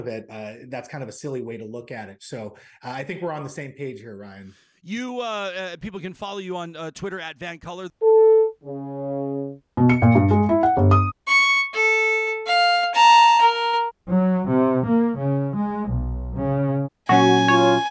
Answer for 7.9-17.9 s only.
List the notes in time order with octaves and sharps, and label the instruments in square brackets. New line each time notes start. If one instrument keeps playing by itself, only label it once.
[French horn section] A4
C#3
[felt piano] B2
C#7
A#2
G2
G#3
E4
F#5
G1
D#6
[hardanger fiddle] C#6
A4
F5
A5 A#5
A#4
[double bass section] F#3
C3
A#3
C#3
G#3
B1
C#3
[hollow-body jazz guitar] A#2 F#3 C#4 [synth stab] F#4 [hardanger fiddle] G#5
[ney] F4 [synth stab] C#5